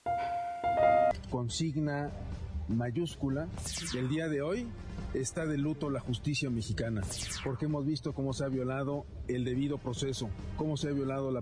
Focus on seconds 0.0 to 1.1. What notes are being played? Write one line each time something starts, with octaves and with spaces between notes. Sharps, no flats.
F5
F5
D#5
F5